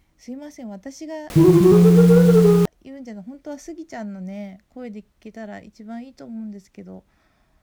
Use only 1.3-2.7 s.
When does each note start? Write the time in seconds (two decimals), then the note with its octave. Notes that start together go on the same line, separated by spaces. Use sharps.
1.36 D#3 E4
1.44 F#4
1.48 E3
1.54 F4
1.60 F#3 F#4
1.71 F3 G#4
1.84 A4
1.96 A#4
2.08 A#4
2.16 B4
2.26 A#4
2.34 A4
2.43 G#4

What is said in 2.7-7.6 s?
言うんじゃない。本当はスギちゃんのね声で聞けたら一番いいと思うんですけど。